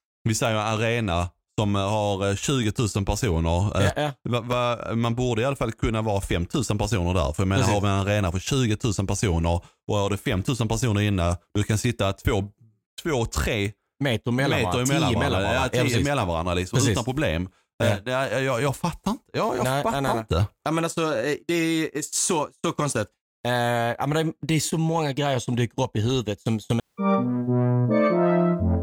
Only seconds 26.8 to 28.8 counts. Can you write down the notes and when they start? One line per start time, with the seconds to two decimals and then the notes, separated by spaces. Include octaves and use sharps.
26.97 G3 A#4 D6
27.17 B2
27.47 B2
27.88 A3 D#4 C5 D5 A6 C#7
28.09 F3 D#4 F4 E5
28.59 F2 A2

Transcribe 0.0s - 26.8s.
vi säger arena som eh, har eh, 20 000 personer. Eh, Ja, ja. Va, va, man borde i alla fall kunna vara 5 000 personer där. För jag menar, har vi en arena för 20 000 personer och har det 5 000 personer inne, du kan sitta två, två tre Meter mellan meter varandra. emellan Tio mellan varandra. Ja, tio precis. mellan varandra liksom, Precis. utan problem. Ja. Eh, det är, jag, jag fattar inte. Ja, jag Nej, fattar nej, nej, inte. Ja, men alltså, eh, det är så, så konstigt. Eh, ja, men det, det är så många grejer som dyker upp i huvudet som, som